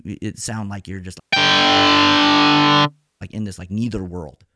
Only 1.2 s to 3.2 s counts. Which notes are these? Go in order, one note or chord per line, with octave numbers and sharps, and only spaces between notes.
D3 G5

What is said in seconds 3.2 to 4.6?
like in this like neither world